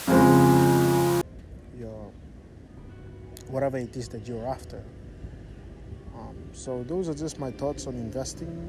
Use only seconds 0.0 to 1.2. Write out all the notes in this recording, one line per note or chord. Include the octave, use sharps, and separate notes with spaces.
F2 C#3 F3 G#3 C4